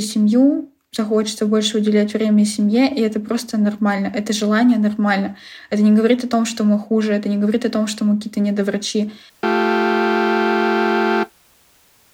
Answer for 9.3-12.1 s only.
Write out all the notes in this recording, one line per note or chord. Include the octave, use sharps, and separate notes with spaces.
A3 F4 G4